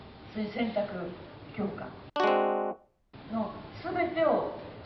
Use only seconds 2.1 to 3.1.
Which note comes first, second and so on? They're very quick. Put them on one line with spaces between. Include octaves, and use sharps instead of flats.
D4 F#4 G#3 C4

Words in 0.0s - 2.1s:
水選択教科